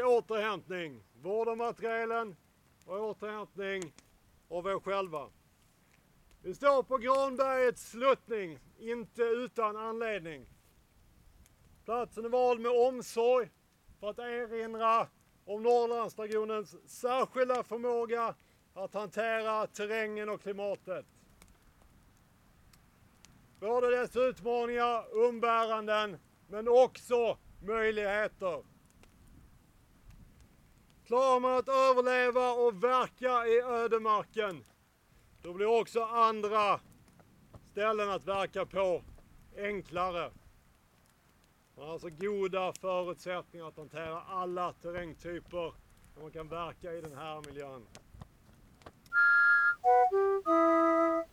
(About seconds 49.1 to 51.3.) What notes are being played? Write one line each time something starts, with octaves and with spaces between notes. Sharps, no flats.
D#6 F6 G#6
B4 F#5
G4
E4 E5 D#6